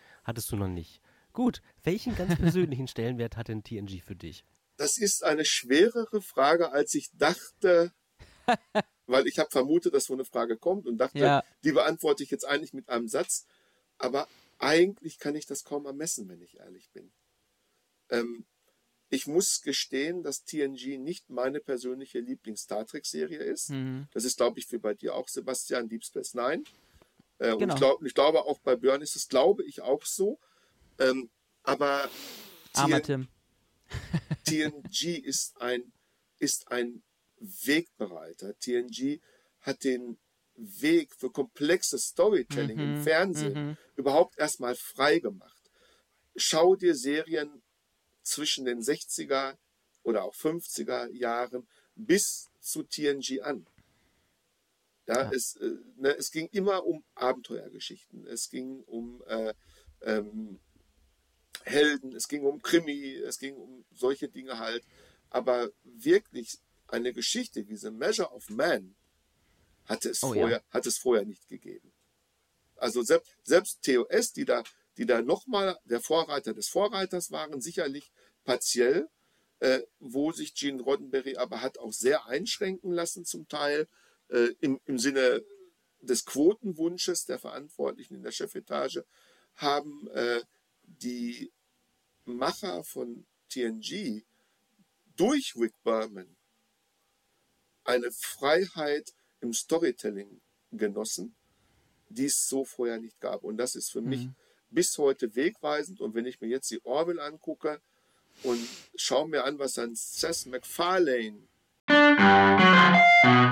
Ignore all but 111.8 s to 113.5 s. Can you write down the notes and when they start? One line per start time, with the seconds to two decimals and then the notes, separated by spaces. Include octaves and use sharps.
111.90 D4
112.19 G2
112.59 F#3
112.73 F#3 C5
112.94 F5
113.24 B2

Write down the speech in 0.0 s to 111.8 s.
hattest du noch nicht. Gut, welchen ganz persönlichen Stellenwert hat denn TNG für dich? Das ist eine schwerere Frage, als ich dachte, weil ich habe vermutet, dass so eine Frage kommt und dachte, ja. die beantworte ich jetzt eigentlich mit einem Satz. Aber eigentlich kann ich das kaum ermessen, wenn ich ehrlich bin. Ähm, ich muss gestehen, dass TNG nicht meine persönliche Lieblings-Star Trek-Serie ist. Mhm. Das ist, glaube ich, für bei dir auch, Sebastian, Deep Space Nine. Äh, genau. Und ich, glaub, ich, glaube, auch bei Björn ist es, glaube ich, auch so. Ähm, aber Armer Tim. TNG ist ein, ist ein Wegbereiter. TNG hat den Weg für komplexes Storytelling mhm, im Fernsehen mhm. überhaupt erstmal frei gemacht. Schau dir Serien zwischen den 60er oder auch 50er Jahren bis zu TNG an. Ja, ja. Es, äh, ne, es ging immer um Abenteuergeschichten, es ging um äh, ähm, Helden, es ging um Krimi, es ging um solche Dinge halt. Aber wirklich eine Geschichte wie The Measure of Man hatte es, oh, vorher, ja. hat es vorher nicht gegeben. Also selbst, selbst TOS, die da, die da nochmal der Vorreiter des Vorreiters waren, sicherlich partiell, äh, wo sich Gene Roddenberry aber hat auch sehr einschränken lassen zum Teil, äh, im, im Sinne des Quotenwunsches der Verantwortlichen in der Chefetage, haben äh, die Macher von TNG durch Rick Berman eine Freiheit im Storytelling genossen, die es so vorher nicht gab. Und das ist für mhm. mich bis heute wegweisend. Und wenn ich mir jetzt die Orwell angucke und schaue mir an, was ein Seth MacFarlane